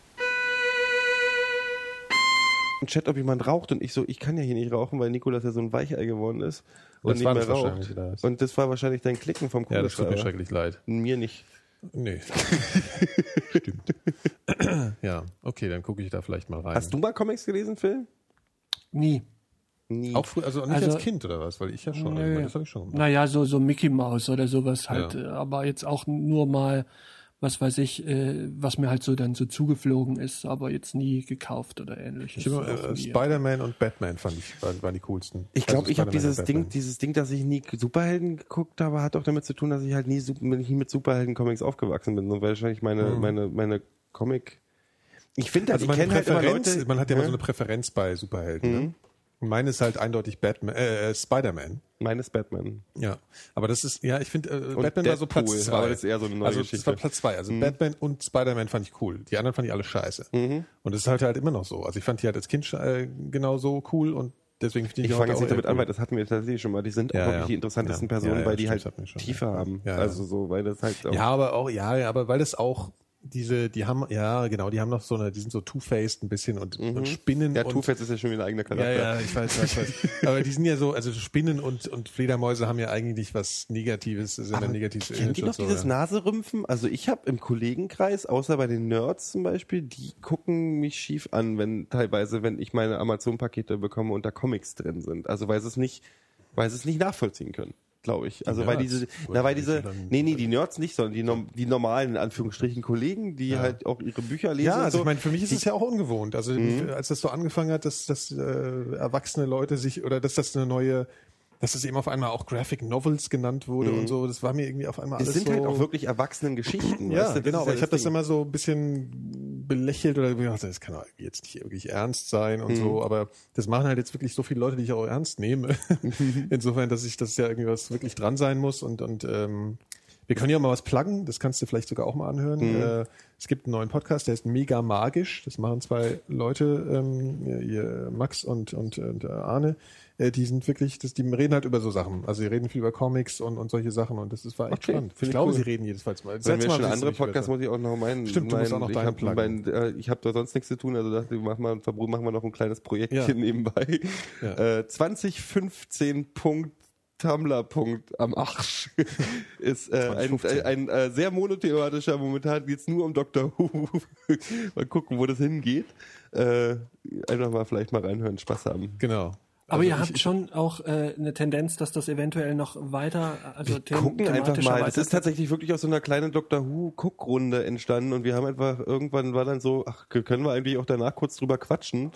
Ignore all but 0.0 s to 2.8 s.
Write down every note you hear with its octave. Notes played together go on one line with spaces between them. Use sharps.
B4
C6